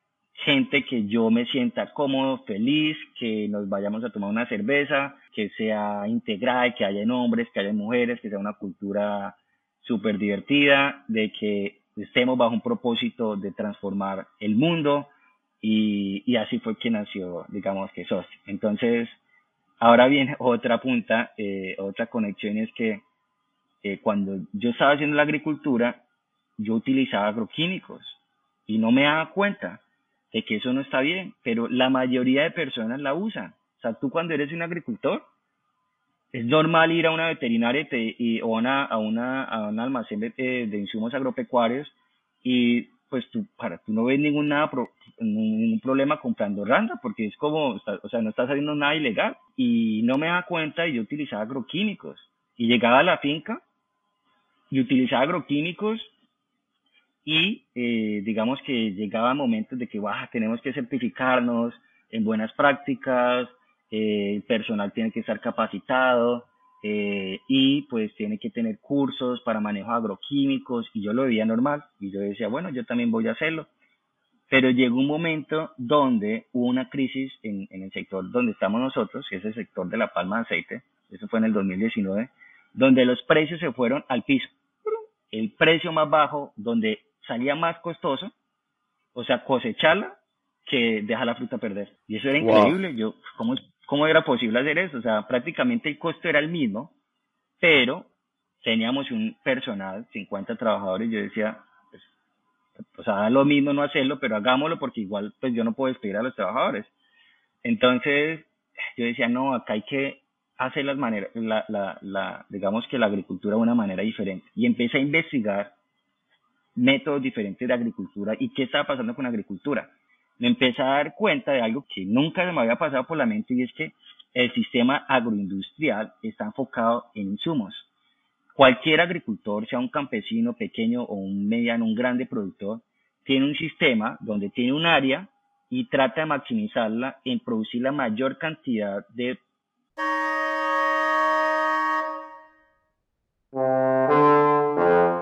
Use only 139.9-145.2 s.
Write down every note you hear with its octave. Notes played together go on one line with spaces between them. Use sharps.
D#4 C#5 D#5
C3
D3
F2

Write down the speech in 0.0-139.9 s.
gente que yo me sienta cómodo, feliz, que nos vayamos a tomar una cerveza, que sea integrada, que haya hombres, que haya mujeres, que sea una cultura súper divertida, de que estemos bajo un propósito de transformar el mundo y, así fue que nació, digamos que SOS. Entonces, ahora viene otra punta, eh, otra conexión es que eh, cuando yo estaba haciendo la agricultura, yo utilizaba agroquímicos y no me daba cuenta de que eso no está bien, pero la mayoría de personas la usan. O sea, tú cuando eres un agricultor, es normal ir a una veterinaria o a, una, un almacén de, eh, de, insumos agropecuarios y pues tú, para, tú no ves ningún, ningún problema comprando randa, porque es como, o sea, no estás haciendo nada ilegal. Y no me da cuenta y yo utilizaba agroquímicos. Y llegaba a la finca y utilizaba agroquímicos y eh, digamos que llegaba momentos de que wow, tenemos que certificarnos en buenas prácticas, eh, el personal tiene que estar capacitado eh, y pues tiene que tener cursos para manejo agroquímicos y yo lo veía normal y yo decía, bueno, yo también voy a hacerlo. Pero llegó un momento donde hubo una crisis en, en el sector donde estamos nosotros, que es el sector de la palma de aceite, eso fue en el 2019, donde los precios se fueron al piso. El precio más bajo, donde salía más costoso, o sea, cosecharla que dejar la fruta perder. Y eso era increíble. Wow. Yo, ¿cómo, ¿cómo era posible hacer eso? O sea, prácticamente el costo era el mismo, pero teníamos un personal, 50 trabajadores, yo decía, pues, o sea, lo mismo no hacerlo, pero hagámoslo porque igual, pues yo no puedo despedir a los trabajadores. Entonces, yo decía, no, acá hay que hacer las maneras, la, la, digamos que la agricultura de una manera diferente. Y empecé a investigar métodos diferentes de agricultura y qué estaba pasando con la agricultura. Me empecé a dar cuenta de algo que nunca se me había pasado por la mente y es que el sistema agroindustrial está enfocado en insumos. Cualquier agricultor, sea un campesino pequeño o un mediano, un grande productor, tiene un sistema donde tiene un área y trata de maximizarla en producir la mayor cantidad de